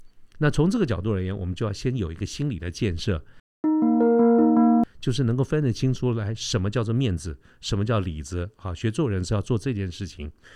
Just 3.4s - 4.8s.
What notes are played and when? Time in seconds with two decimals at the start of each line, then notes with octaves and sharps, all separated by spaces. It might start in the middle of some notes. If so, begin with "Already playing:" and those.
3.64 D#4
3.82 A#3
4.00 A#4
4.19 A#3
4.38 D#4
4.56 A#3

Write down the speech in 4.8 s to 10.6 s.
就是能够分得清楚来什么叫做面子，什么叫里子。好，学做人是要做这件事情。